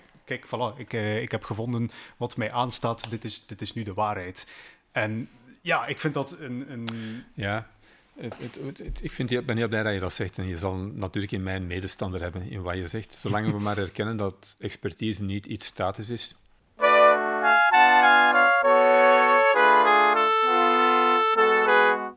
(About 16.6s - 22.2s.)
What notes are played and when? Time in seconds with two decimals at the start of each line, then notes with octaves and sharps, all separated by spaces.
16.81 A3 D4 F#4 B4 D5
17.41 F5 G#5
17.71 B3 D4 F4 F#5 A5
18.02 F5 G#5
18.32 C#5 F5
18.63 B3 F#4 A4 C#5
19.53 A3 D4 F4 G#4 B4
19.84 G#4
20.14 A4
20.44 B3 F4
21.36 G#3 B3 F#4 A4
21.65 G#4 B4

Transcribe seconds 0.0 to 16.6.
kijk, voilà, ik, eh, ik heb gevonden wat mij aanstaat. Dit is, dit is nu de waarheid. En ja, ik vind dat een... een Ja, het, het, ik vind, ik ben heel blij dat je dat zegt. En je zal natuurlijk in mijn medestander hebben in wat je zegt. Zolang we maar erkennen dat expertise niet iets statisch is.